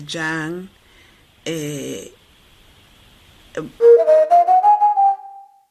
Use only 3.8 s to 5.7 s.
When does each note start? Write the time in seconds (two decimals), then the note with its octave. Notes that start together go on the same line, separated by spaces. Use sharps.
3.81 A#4
3.98 E5
4.06 D#5
4.30 F5
4.47 F#5
4.63 G#5
4.80 G#5
4.96 G5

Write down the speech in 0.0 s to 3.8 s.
jang eh